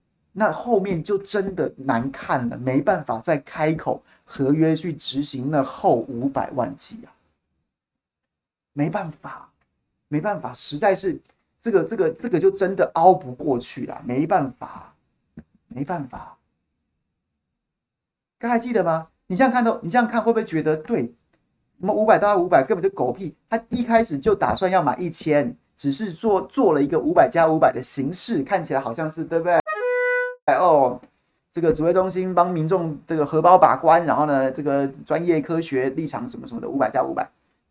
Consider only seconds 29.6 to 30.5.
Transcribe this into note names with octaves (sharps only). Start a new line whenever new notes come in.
D#5
G#4
B4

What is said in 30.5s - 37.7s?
哦，这个指挥中心帮民众这个荷包把关，然后呢，这个专业科学立场什么什么的，五百加五百